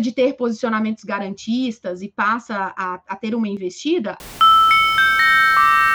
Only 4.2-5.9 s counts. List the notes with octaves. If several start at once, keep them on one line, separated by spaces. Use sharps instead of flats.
E6
C#7
G6
A#6
D6